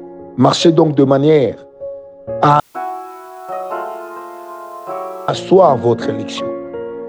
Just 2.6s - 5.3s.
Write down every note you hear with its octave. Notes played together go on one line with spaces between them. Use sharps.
E4 F#4 F#5 G#5
F#3 D#5
G#3 A3 F4
C5
F#3 E4 G4 C#6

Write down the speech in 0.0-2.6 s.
Marchez donc de manière à